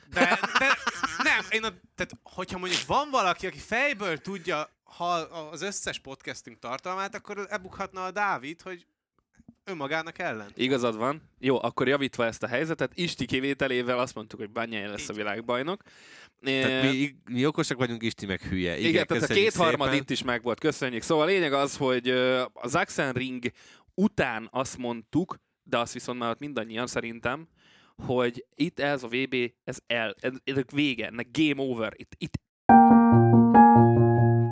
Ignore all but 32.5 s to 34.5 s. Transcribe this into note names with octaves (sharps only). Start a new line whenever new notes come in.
A#3 G5
A#3
A#2
A#3
A#3 G#5
A#2
A#2
A#2